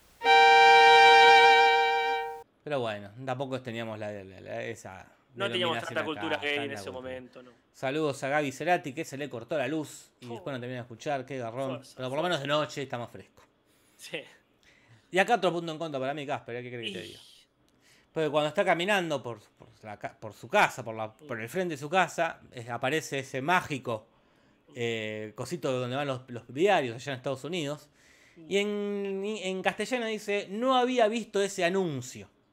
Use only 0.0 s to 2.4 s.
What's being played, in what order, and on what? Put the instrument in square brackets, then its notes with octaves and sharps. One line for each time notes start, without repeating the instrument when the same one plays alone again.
[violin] A#4 G5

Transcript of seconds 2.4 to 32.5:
Pero bueno, tampoco teníamos la, la- la- esa. No teníamos tanta acá, cultura gay en ese cultura. momento, ¿no? Saludos a Gaby Cerati, que se le cortó la luz y Oh. después no termina de escuchar, qué garrón. Pero por lo menos de noche está más fresco. Sí. Y acá otro punto en contra para mí, Casper, ¿qué crees que te diga? Porque cuando está caminando por, por, la ca- por su casa, por, la, por el frente de su casa, eh, aparece ese mágico eh, cosito donde van los, los diarios allá en Estados Unidos. Y en, en castellano dice, no había visto ese anuncio